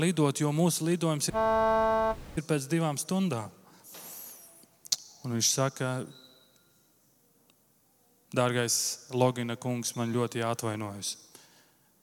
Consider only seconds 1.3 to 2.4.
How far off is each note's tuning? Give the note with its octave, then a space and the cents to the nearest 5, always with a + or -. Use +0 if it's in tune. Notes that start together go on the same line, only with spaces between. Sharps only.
A3 +15